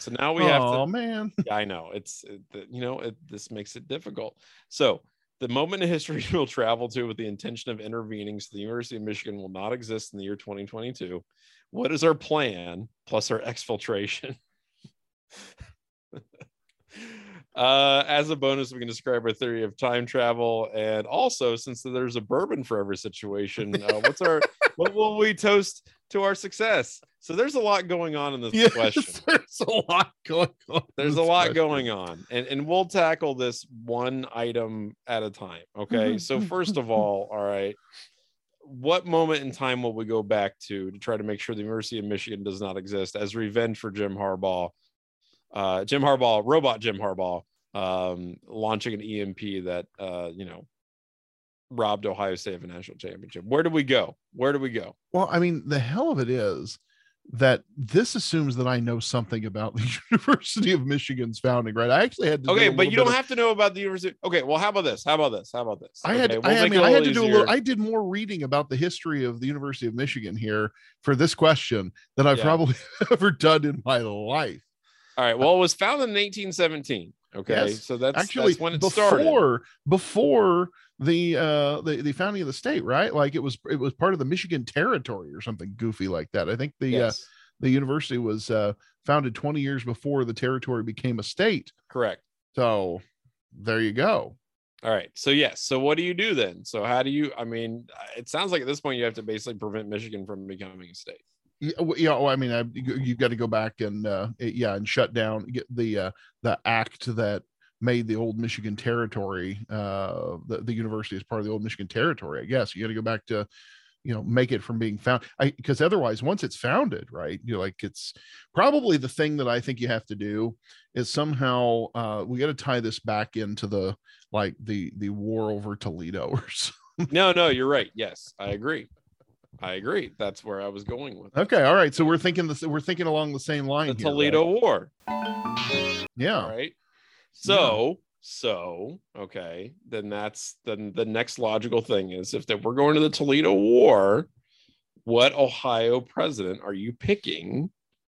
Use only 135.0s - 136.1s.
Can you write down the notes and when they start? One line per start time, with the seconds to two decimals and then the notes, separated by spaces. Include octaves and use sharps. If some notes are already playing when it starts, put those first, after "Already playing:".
135.08 A3 D5 A5 B5
135.22 G#3 A4
135.44 A#2 D6
135.57 B2
135.69 F#2 D#4 G#4 C#5